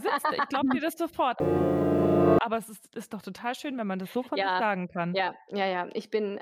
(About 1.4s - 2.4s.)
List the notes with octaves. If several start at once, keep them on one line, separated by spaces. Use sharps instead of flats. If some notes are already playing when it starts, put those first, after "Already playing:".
Already playing: F#2 D3 F3
A3
G#3
G#3
A3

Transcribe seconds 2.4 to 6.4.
Aber es ist, ist doch total schön, wenn man das so von ja, sagen kann. Ja, ja, ja. Ich bin,